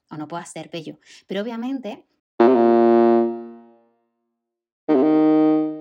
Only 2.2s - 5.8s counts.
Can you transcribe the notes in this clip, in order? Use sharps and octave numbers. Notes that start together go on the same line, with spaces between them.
A#2
C3
A#2
D#3
C3
D#3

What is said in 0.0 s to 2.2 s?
o no puedas ser bello, pero obviamente